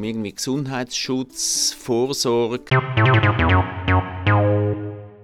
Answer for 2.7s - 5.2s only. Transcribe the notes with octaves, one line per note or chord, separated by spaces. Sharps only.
C3
A2
C3
A2
G#2
E2
F#2
F#2
G#2